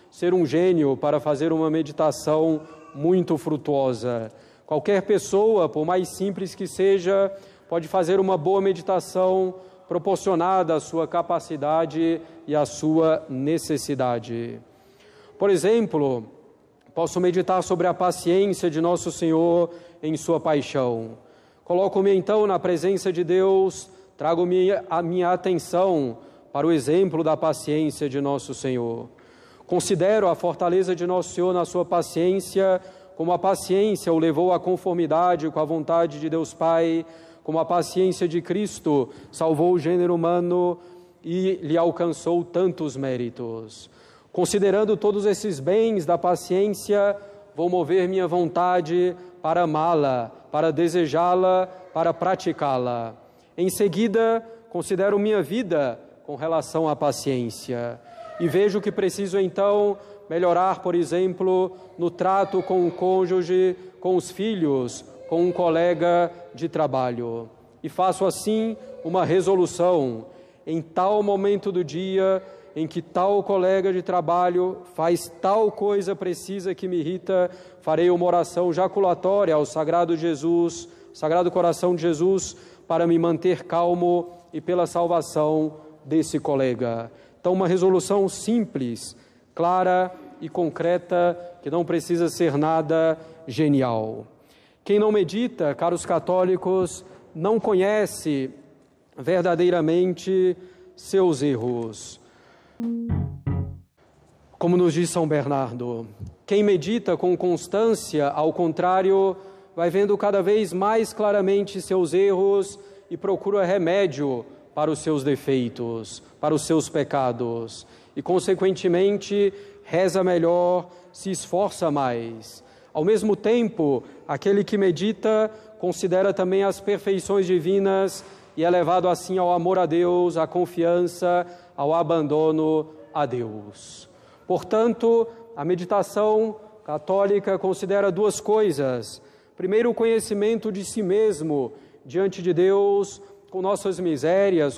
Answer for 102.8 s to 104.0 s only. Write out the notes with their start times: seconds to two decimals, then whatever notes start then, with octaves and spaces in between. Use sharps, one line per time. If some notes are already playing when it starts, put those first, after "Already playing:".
Already playing: A#3
103.09 F#1 F2 C#3
103.47 F#1 F2 C#3